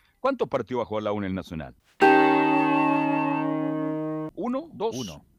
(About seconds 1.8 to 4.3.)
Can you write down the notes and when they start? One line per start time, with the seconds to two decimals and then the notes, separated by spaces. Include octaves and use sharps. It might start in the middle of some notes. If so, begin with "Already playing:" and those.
2.02 D#3 C#4 G4 A5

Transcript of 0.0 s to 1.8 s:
¿Cuántos partidos va a jugar la U en el Nacional?